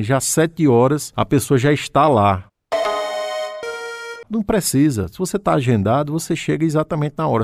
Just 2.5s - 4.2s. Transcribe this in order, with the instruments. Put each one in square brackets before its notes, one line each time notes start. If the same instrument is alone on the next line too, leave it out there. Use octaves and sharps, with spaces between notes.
[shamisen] D3 E5 [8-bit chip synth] D#5 F#5 C6
[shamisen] G#3 G#4
[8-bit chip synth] A#4